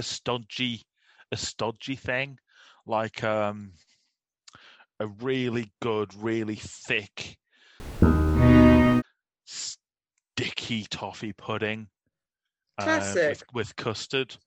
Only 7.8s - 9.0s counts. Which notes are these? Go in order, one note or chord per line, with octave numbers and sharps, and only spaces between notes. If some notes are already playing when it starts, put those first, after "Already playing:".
D#2
B2 D#4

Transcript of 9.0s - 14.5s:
sticky toffee pudding. Uh, Classic. with, with custard,